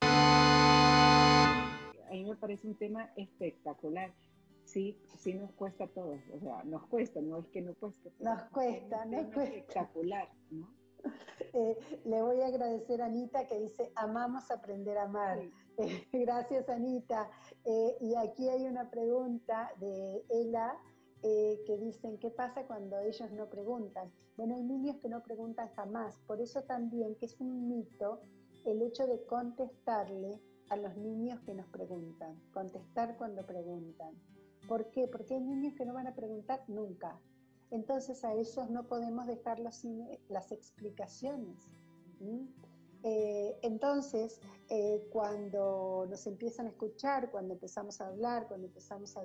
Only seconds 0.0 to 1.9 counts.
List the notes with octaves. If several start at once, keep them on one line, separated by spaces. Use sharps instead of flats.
D2 B3 A4 F#5 C6 D#6